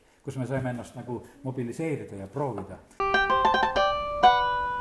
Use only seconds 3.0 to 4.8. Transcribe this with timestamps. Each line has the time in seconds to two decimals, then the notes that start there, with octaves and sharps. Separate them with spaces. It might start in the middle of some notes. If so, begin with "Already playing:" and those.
Already playing: G4
3.14 G5
3.30 C5
3.45 A5
3.54 G5
3.63 A5
3.76 D5 G5
4.23 B4 F#5